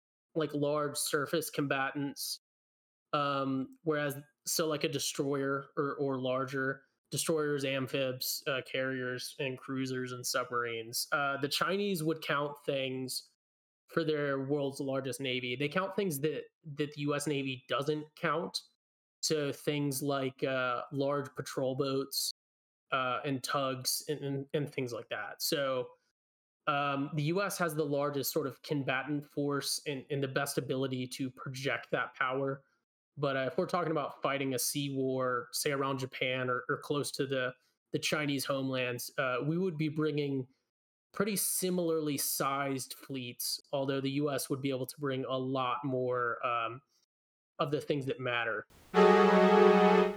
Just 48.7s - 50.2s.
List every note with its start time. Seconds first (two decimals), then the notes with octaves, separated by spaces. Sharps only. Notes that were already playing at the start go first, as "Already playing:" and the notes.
48.93 F#3 G3 F#4 G#4 A4 D#5